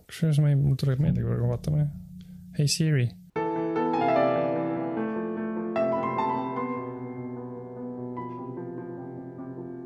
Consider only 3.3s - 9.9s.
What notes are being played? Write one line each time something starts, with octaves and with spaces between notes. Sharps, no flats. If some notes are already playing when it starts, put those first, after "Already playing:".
E3 A4
E3
B3 A4
C3 G#5
F5
E5
C3 D5
E3
E3
E3
A3
F3
A3
F3
C3 E5
C3 B5
C6
C3 A5
B5
C3
B3 C6
B2
B3
B2
B3
B3
B3
B2
F3 B5
C3
F3
F3
C3
C3
C3
F3